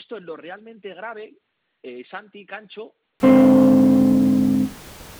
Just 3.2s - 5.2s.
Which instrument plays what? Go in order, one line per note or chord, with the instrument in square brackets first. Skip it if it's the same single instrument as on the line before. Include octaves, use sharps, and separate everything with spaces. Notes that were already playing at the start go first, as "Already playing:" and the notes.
[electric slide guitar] G#2 D3 C4 C5